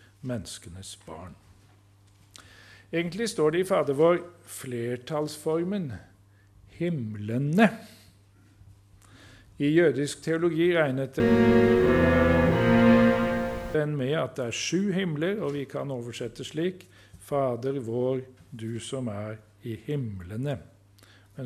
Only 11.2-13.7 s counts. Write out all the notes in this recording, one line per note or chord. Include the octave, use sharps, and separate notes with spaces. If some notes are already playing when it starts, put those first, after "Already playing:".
Already playing: A2 F#3 A#3
E2 C3 E3
A#2 F3 A#3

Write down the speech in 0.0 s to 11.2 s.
menneskenes barn. Egentlig står det i Fader vår flertallsformen himlene. I jødisk teologi regnet